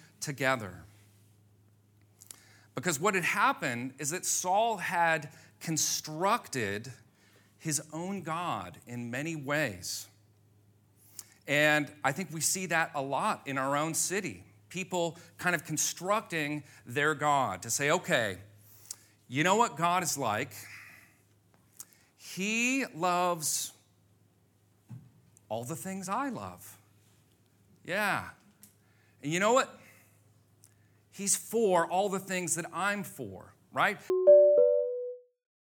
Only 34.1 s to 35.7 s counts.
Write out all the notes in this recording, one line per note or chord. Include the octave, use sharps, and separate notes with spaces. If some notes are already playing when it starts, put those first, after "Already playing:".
Already playing: F#4
D5
B4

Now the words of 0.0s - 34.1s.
together. Because what had happened is that Saul had constructed his own God in many ways. And I think we see that a lot in our own city. People kind of constructing their God to say, okay, you know what God is like? He loves all the things I love. Yeah. And you know what? He's for all the things that I'm for right?